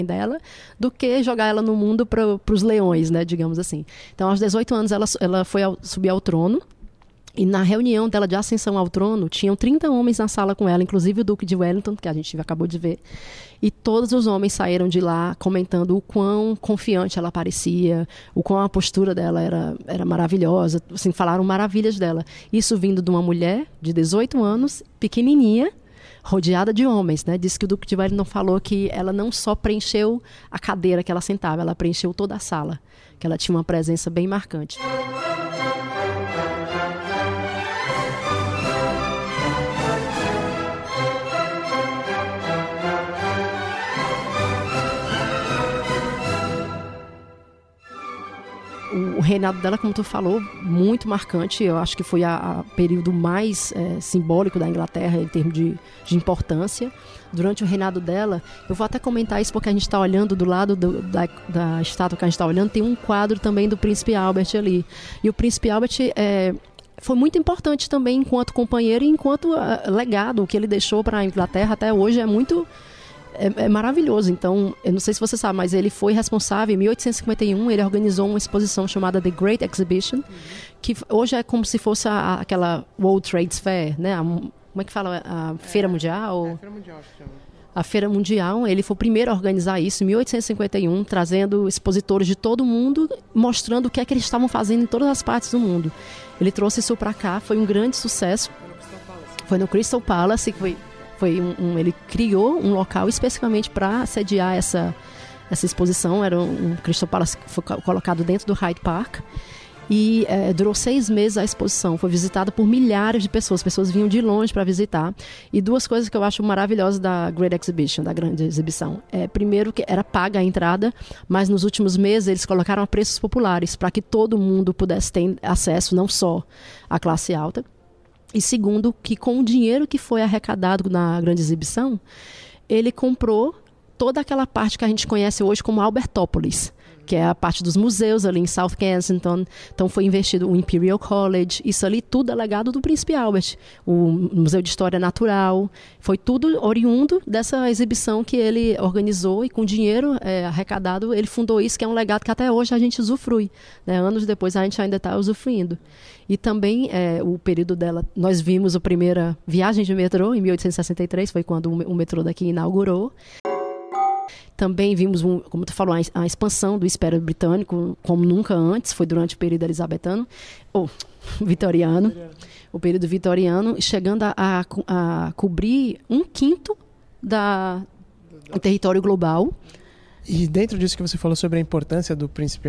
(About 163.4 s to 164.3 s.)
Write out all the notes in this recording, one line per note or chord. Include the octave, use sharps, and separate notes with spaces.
F4 G4 G#4 C#5 F#5 B5
F#4 G5 D#6